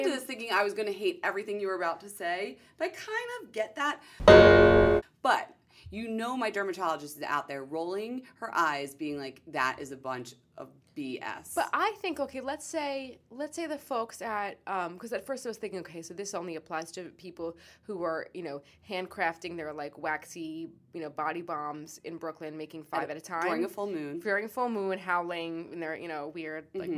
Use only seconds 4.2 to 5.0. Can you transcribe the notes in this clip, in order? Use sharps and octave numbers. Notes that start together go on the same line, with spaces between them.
F#1 A#3 F4 F#4 G#4 C#5 D#5